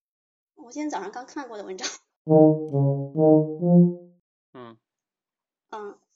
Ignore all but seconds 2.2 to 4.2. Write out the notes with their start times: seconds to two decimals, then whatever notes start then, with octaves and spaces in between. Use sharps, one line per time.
2.29 D#3
2.73 C#3
3.17 D#3
3.61 F3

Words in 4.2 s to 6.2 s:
嗯嗯，